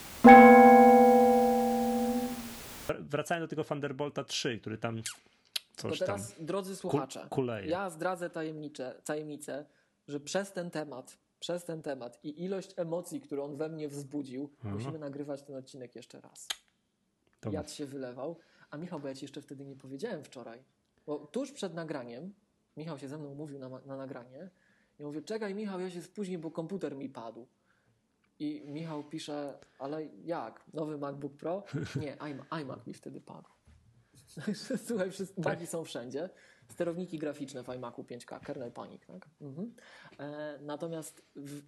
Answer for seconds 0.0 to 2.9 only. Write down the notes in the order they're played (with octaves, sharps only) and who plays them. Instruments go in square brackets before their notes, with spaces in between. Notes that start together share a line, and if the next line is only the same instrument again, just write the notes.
[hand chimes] A#3 B3 B4 G5 G#6 C#7